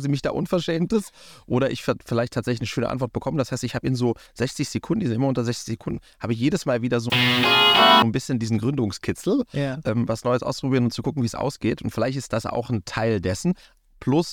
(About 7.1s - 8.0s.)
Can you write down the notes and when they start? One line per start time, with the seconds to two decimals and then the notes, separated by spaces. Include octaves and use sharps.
7.13 B2
7.44 D4 F4 G#4
7.76 G3 A3 B3 F#4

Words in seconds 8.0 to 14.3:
ein bisschen diesen Gründungskitzel, Ja. ähm, was Neues ausprobieren und zu gucken, wie es ausgeht. Und vielleicht ist das auch ein Teil dessen. Plus